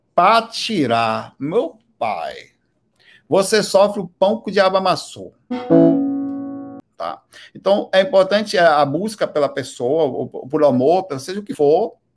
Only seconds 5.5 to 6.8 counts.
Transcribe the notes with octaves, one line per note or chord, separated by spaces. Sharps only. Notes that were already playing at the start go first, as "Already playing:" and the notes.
Already playing: B3
E3 C#4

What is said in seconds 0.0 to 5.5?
para tirar, meu pai, você sofre o pão que o diabo amassou.